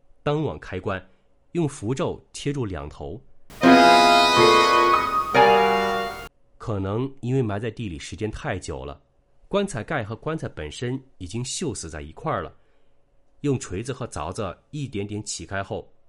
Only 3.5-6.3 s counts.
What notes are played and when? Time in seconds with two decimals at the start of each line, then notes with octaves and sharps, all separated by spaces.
3.63 F3 B3 C4 E4 G#4 B4 D#5 F5
4.36 A#2 A4 C#6 C7
4.94 D#6
5.34 G3 F#4 A#4 D5 F5 G#5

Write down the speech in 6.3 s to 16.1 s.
可能因为埋在地里时间太久了。棺材盖和棺材本身已经锈死在一块儿了，用锤子和凿子一点点起开后，